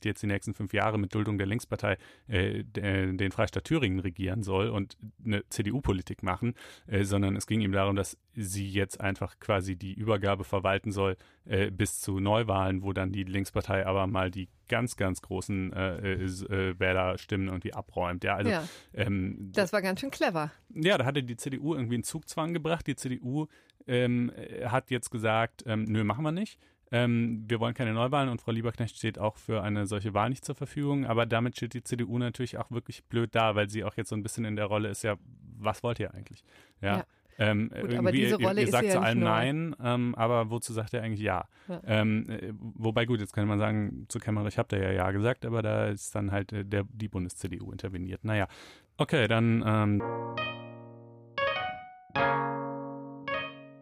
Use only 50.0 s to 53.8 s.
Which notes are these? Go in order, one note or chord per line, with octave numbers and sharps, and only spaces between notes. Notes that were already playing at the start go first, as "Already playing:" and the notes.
Already playing: A#2 A#3 C#4 A#4
D#5
C#5
D#5
F#5
C#3 A#3 C#4 G#5
C#5
D#5